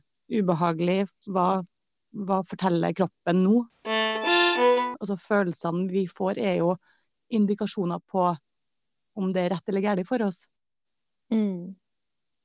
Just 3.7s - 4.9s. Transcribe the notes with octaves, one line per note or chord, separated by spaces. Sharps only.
A3
F4 A5
B3 B4